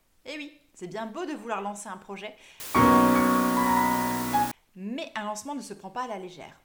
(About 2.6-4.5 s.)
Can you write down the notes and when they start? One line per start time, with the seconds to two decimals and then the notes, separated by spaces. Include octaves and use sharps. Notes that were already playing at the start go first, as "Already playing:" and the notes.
2.75 B1 B2 A#3 C#4 C#6
3.15 C#6
3.57 B5
3.66 A#5
3.77 B5
4.33 G#5